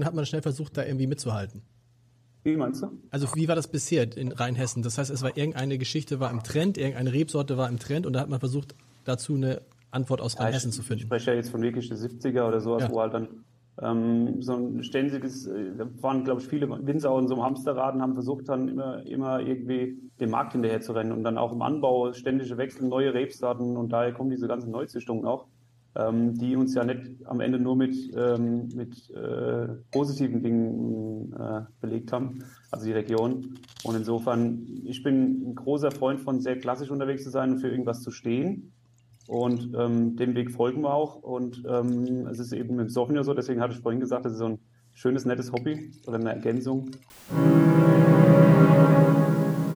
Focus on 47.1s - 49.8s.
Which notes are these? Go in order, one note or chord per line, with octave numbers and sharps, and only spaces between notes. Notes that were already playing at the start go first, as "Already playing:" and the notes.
C3 D#3 E3 G3 G#3 C#4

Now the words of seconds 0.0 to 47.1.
und hat man schnell versucht, da irgendwie mitzuhalten. Wie meinst du? Also wie war das bisher in Rheinhessen? Das heißt, es war irgendeine Geschichte war im Trend, irgendeine Rebsorte war im Trend und da hat man versucht, dazu eine Antwort aus Rheinhessen ich, zu Ich finden. spreche ja jetzt von wirklich der 70er oder sowas, Ja. wo halt dann ähm, so ein ständiges, äh, da waren glaube ich viele Winzer in so einem Hamsterrad und haben versucht dann immer, immer irgendwie dem Markt hinterher zu rennen und dann auch im Anbau ständige Wechsel, neue Rebsorten und daher kommen diese ganzen Neuzüchtungen auch, ähm, die uns ja nicht am Ende nur mit, ähm, mit äh, positiven Dingen äh, belegt haben, also die Region. Und insofern, ich bin ein großer Freund von sehr klassisch unterwegs zu sein und für irgendwas zu stehen. Und ähm, dem Weg folgen wir auch. Und ähm, es ist eben mit dem Sauvignon so, deswegen hatte ich vorhin gesagt, das ist so ein schönes, nettes Hobby oder eine Ergänzung,